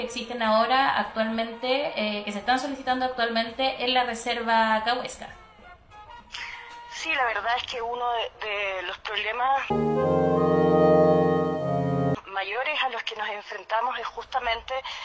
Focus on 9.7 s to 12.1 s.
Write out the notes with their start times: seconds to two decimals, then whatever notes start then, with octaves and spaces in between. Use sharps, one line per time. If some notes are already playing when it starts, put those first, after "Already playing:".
Already playing: D#2 G#4
9.96 F2 D#3 C5
10.36 D#5
11.55 F2 C#3 F3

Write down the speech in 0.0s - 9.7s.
que existen ahora actualmente, eh, que se están solicitando actualmente en la reserva Cahuéscar. Sí, la verdad es que uno de, de los problemas